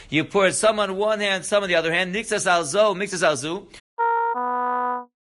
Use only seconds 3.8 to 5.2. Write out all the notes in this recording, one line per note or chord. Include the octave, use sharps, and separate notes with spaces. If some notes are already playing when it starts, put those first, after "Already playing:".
A#4
B3